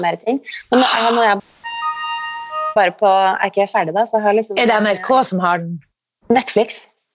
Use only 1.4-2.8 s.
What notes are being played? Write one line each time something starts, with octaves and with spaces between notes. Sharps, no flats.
A#5
D#6
A#5
A#5
D#5